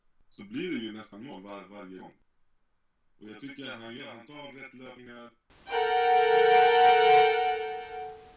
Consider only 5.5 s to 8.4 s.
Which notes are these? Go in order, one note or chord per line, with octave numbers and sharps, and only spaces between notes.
A4 A#4 F#5 G5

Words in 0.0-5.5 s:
så blir det ju nästan mål var, varje gång. Och jag tycker att han, gör, han tar rätt löpningar.